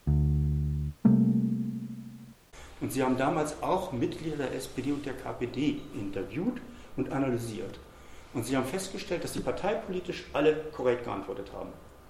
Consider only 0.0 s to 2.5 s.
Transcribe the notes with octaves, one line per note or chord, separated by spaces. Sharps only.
D2
C3 G3 A3 A#3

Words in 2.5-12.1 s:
Und sie haben damals auch Mitglieder der SPD und der KPD interviewt und analysiert. Und sie haben festgestellt, dass sie parteipolitisch alle korrekt geantwortet haben.